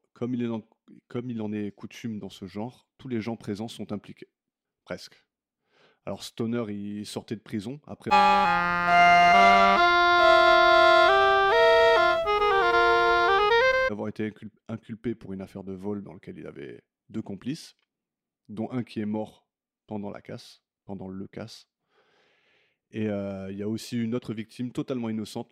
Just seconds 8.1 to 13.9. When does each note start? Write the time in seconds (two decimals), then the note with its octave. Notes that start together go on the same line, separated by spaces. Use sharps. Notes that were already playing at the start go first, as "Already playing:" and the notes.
Already playing: G3 G#5
8.45 F3
8.89 F5
9.33 G3
9.77 F4
10.21 E5
10.65 E5
11.08 G4
11.52 A#4 E5
11.96 F4
12.26 G#4
12.40 G#4 A#4
12.52 G4
12.62 F4
12.73 F4
13.28 G4
13.39 G#4
13.50 A#4
13.61 C5
13.72 C5